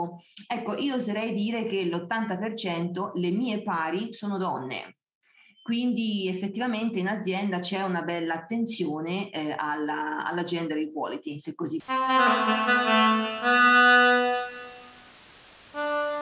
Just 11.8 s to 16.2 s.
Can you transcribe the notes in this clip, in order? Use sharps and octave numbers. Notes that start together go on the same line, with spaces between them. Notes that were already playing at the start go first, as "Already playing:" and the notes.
C4
C4
B3
A3
A3
B3
A3
B3
D4